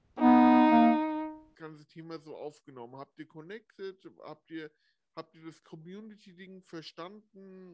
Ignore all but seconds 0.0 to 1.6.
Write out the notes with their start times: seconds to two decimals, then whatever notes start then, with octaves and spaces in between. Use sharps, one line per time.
0.19 B3 D#4
0.71 A#3